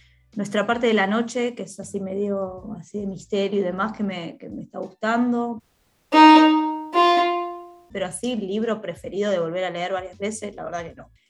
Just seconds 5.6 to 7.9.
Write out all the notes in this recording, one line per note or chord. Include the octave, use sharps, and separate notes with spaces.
D#4
F4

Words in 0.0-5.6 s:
Nuestra parte de la noche, que es así medio así de misterio y demás, que me, que me está gustando.